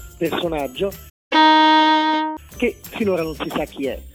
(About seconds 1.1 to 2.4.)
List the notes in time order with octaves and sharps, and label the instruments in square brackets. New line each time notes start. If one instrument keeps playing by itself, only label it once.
[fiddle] D#4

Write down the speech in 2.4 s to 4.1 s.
che finora non si sa chi è.